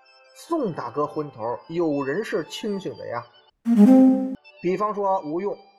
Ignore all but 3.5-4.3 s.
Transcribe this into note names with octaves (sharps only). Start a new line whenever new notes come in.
A#3
G#3
C4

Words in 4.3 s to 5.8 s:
比方说吴用，